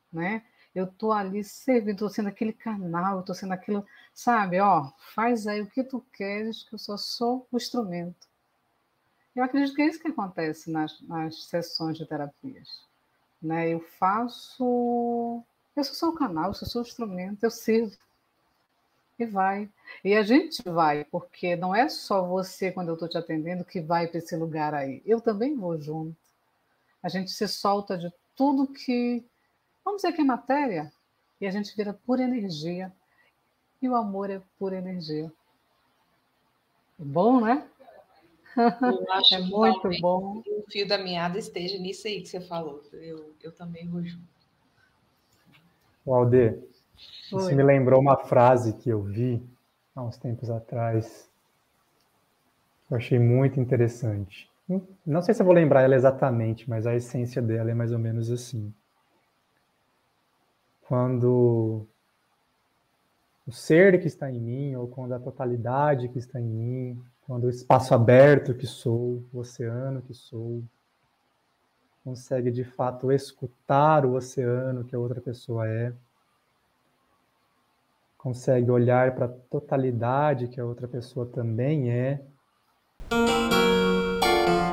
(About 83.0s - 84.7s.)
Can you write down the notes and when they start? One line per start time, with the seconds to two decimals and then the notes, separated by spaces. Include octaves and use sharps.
83.11 A#3
83.27 C4 E4
83.51 F#3 A#4 E5
84.22 F4 A4 D5 F#5 C#6
84.47 F3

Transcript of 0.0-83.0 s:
né? Eu estou ali servindo, estou sendo aquele canal, estou sendo aquilo, sabe? Ó, faz aí o que tu queres, que eu só sou o instrumento. Eu acredito que é isso que acontece nas, nas sessões de terapias. Né? Eu faço. Eu sou só o canal, eu sou o instrumento, eu sirvo. E vai. E a gente vai, porque não é só você, quando eu estou te atendendo, que vai para esse lugar aí. Eu também vou junto. A gente se solta de tudo que. Vamos dizer que é matéria, e a gente vira pura energia. E o amor é pura energia. É bom, né? Eu acho é muito bom. o fio da meada esteja nisso aí que você falou. Eu, eu também vou junto. O Alde, isso me lembrou uma frase que eu vi há uns tempos atrás. Eu achei muito interessante. Não sei se eu vou lembrar ela exatamente, mas a essência dela é mais ou menos assim. Quando o ser que está em mim, ou quando a totalidade que está em mim, quando o espaço aberto que sou, o oceano que sou, consegue de fato escutar o oceano que a outra pessoa é, consegue olhar para a totalidade que a outra pessoa também é,